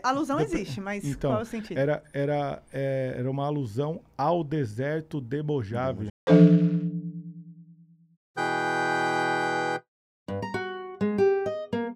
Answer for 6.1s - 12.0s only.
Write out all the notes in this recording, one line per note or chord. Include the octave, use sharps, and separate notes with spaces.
E3 F3 D4 A4 C5
B2 E3 G#4 B4 G5 G6
G2
A#5
F#4
G#3
G4
D#5
A#3